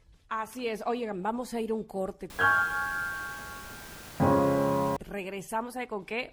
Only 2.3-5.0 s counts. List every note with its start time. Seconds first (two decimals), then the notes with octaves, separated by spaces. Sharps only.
2.39 G#5 C#6 F6 G6 G#6
4.20 F2 C#3 G#3 C#4